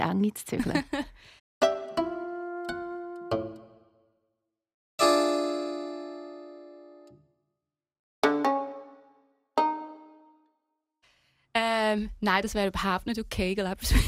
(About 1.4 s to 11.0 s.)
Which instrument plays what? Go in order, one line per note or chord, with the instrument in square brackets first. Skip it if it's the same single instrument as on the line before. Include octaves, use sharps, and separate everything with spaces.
[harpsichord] D4 [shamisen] G4 E5
[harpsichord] E4 [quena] F4
[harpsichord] F#5
A2
D4 F4 G#4 D5 E5
[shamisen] D3
C#4
D#4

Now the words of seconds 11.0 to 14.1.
Ähm, nein, das wäre überhaupt nicht okay, glaube